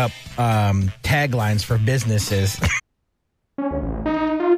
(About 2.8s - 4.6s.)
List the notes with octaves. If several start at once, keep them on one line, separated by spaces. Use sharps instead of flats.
C#4
D2
A1
D#4
F4